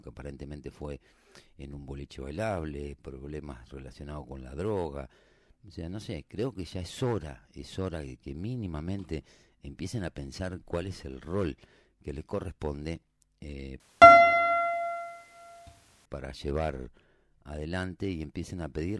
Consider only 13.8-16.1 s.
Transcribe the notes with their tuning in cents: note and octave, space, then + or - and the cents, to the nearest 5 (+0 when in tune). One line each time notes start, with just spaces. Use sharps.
F5 -35